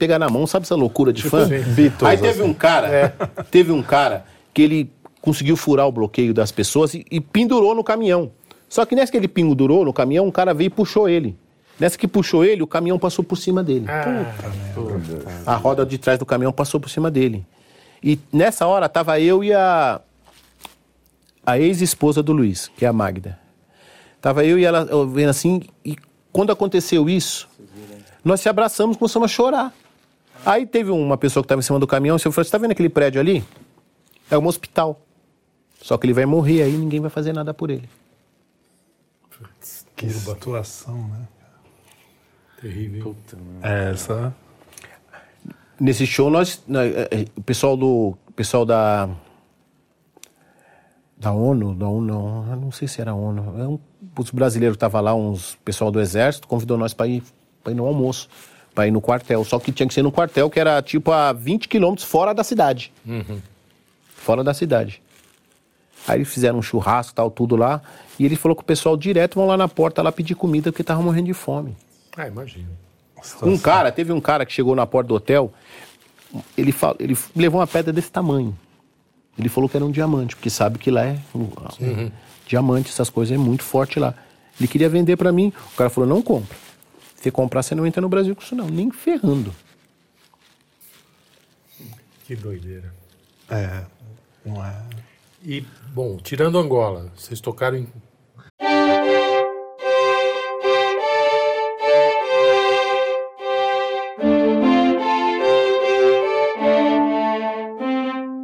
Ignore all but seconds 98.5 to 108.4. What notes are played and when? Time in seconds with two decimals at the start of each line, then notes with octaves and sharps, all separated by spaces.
98.62 D4 G4
99.02 G4 C5
99.82 G4 C5
100.62 G4 C5
101.02 A4 D5
101.82 A4 D5
102.22 G4 C5
103.41 G4 C5
104.21 A3 D4
104.61 C4 F4
105.01 F4 A4
105.41 G4 C5
105.81 G4 C5
106.22 A4 D5
106.60 A3 D4
107.00 A3
107.80 C4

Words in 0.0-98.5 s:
pegar na mão, sabe essa loucura de fã? Beatles, Aí teve assim. um cara, é. teve um cara que ele conseguiu furar o bloqueio das pessoas e, e pendurou no caminhão. Só que nessa que ele pendurou no caminhão, um cara veio e puxou ele. Nessa que puxou ele, o caminhão passou por cima dele. Ah, a roda de trás do caminhão passou por cima dele. E nessa hora tava eu e a a ex-esposa do Luiz, que é a Magda. Tava eu e ela vendo assim, e quando aconteceu isso, nós se abraçamos, começamos a chorar. Aí teve uma pessoa que estava em cima do caminhão, e falou: Você está vendo aquele prédio ali? É um hospital. Só que ele vai morrer aí ninguém vai fazer nada por ele. que atuação, né? Terrível. Puta, é, essa. Nesse show, nós. É, é, o pessoal do. pessoal da. Da ONU, da ONU, não, não sei se era a ONU. É um, os brasileiros estavam lá, uns pessoal do exército, convidou nós para ir, ir no almoço, para ir no quartel. Só que tinha que ser no quartel, que era tipo a 20 quilômetros fora da cidade. Uhum fora da cidade. Aí eles fizeram um churrasco, tal, tudo lá. E ele falou que o pessoal direto vão lá na porta lá pedir comida porque tava morrendo de fome. Ah, imagina. Um cara, teve um cara que chegou na porta do hotel, ele, fala, ele levou uma pedra desse tamanho. Ele falou que era um diamante, porque sabe que lá é um, uhum. diamante, essas coisas é muito forte lá. Ele queria vender para mim, o cara falou: não compra. Se comprar, você não entra no Brasil com isso, não, nem ferrando. Que doideira. É, não é. E, bom, tirando Angola, vocês tocaram em